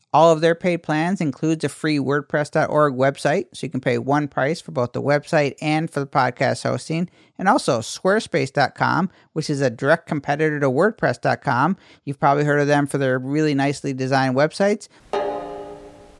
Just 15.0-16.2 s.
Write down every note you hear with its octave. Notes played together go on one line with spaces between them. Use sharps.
D3 F3 G#4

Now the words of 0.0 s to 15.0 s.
All of their paid plans includes a free WordPress.org website, so you can pay one price for both the website and for the podcast hosting. And also Squarespace.com, which is a direct competitor to WordPress.com. You've probably heard of them for their really nicely designed websites.